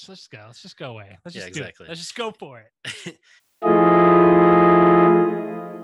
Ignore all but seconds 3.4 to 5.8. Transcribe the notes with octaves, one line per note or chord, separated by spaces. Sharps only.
F3 A3 E4 F4 G#4 D#5